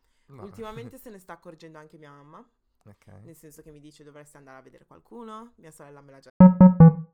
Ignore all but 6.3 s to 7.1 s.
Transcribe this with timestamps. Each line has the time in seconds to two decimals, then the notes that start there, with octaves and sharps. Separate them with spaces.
6.40 F#3
6.61 F#3
6.80 E3